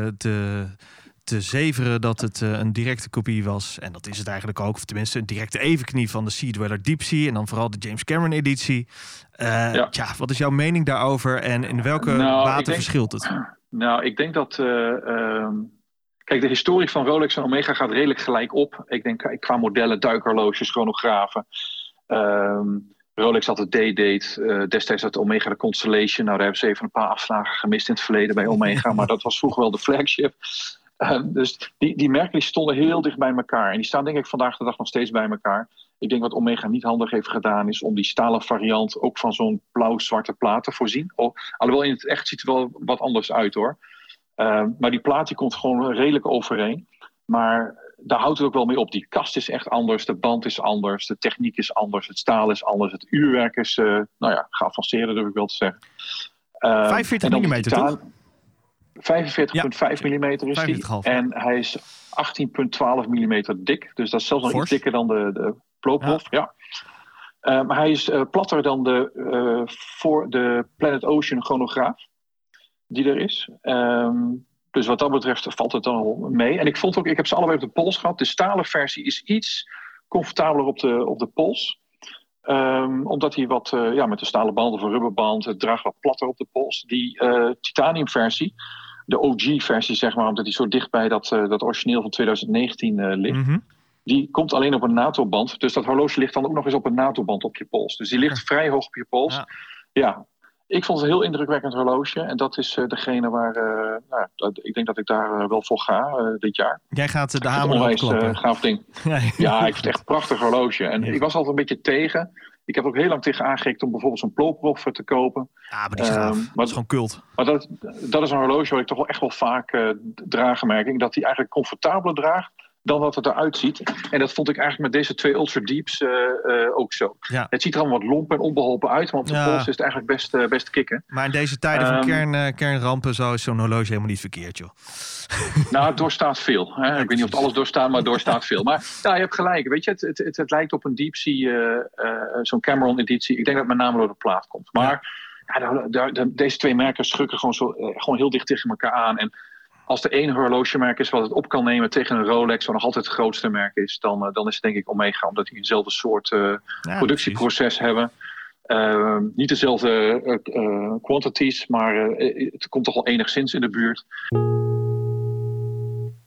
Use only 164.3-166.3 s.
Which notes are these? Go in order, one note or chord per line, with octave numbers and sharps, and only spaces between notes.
A#2 G#4